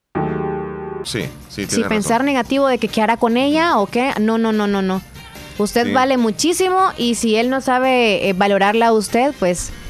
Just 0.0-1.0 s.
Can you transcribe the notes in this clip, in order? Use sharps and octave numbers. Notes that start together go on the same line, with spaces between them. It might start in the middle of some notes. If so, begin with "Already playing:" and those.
D#2 D#3 F#3 A3 G#4
G4
F#4
G4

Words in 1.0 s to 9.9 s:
Sí, sí, si pensar razón. negativo de que qué hará con ella o qué, no, no, no, no, no. Usted Sí. vale muchísimo y si él no sabe eh, valorarla a usted, pues